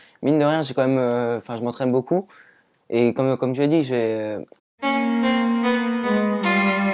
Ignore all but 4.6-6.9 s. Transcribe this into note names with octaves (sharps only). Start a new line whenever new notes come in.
A#3 C#4
C4
B3
G#3 B3
G3 F4